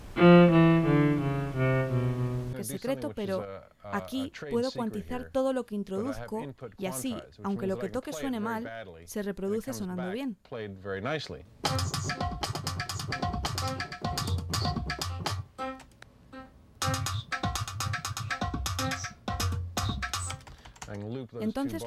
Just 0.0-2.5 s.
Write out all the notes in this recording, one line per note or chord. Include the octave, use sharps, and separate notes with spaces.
F3
E3
D3
C#3
C3
B2